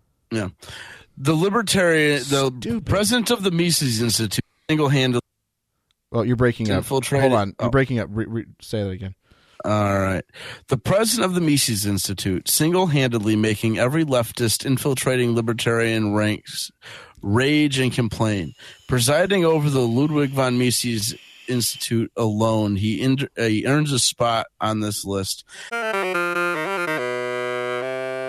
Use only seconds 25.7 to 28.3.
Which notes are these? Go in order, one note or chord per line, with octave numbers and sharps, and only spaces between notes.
A#3
A3
G3
F#3
F3
F3
D#3
G3
F3
D#3
B2
C3